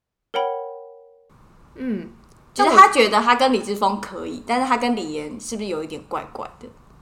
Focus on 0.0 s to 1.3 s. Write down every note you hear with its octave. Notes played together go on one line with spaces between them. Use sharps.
A#4 C#5 F#5 G5 B5